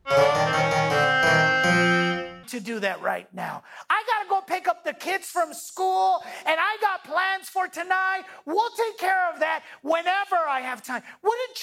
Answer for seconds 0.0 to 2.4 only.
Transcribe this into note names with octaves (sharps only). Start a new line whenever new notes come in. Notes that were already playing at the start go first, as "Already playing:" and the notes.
C#3 C#4
D3 D4
D#3
C4
D#3 C#4
D#3
D3 C4
E3
D#3
F3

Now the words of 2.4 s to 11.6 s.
to do that right now. I got to go pick up the kids from school and I got plans for tonight. We'll take care of that whenever I have time. Wouldn't